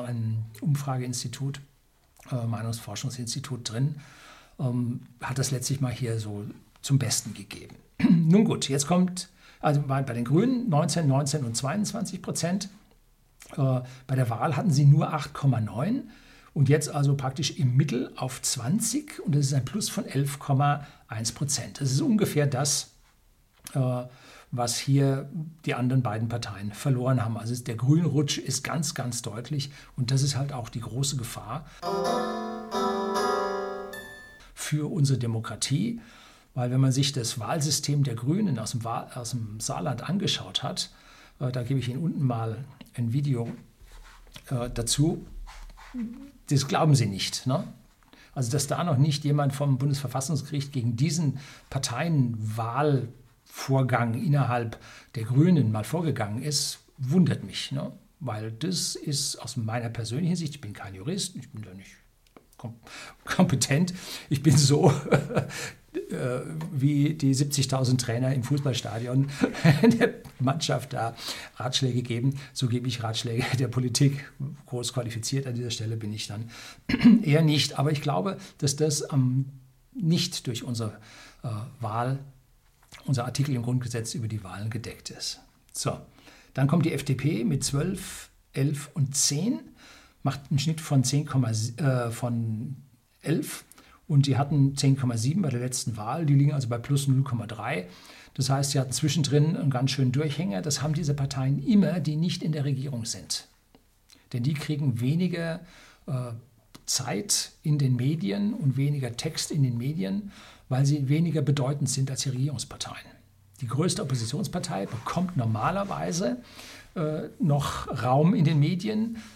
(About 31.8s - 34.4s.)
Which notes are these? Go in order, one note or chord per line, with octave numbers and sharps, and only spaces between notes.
F3 G3
A3 B3 F4 B4
G3 A3 B3 E4
G3 B3 C#4 G#4 C5
A5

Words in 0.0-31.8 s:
einem Umfrageinstitut äh, Meinungsforschungsinstitut drin, ähm, hat das letztlich mal hier so zum Besten gegeben. Nun gut, jetzt kommt, also bei, den Grünen 19, 19 und 22 Prozent. Äh, bei der Wahl hatten sie nur 8,9 und jetzt also praktisch im Mittel auf 20 und das ist ein Plus von 11,1 Prozent. Das ist ungefähr das, was hier die anderen beiden Parteien verloren haben. Also der Grünrutsch ist ganz, ganz deutlich und das ist halt auch die große Gefahr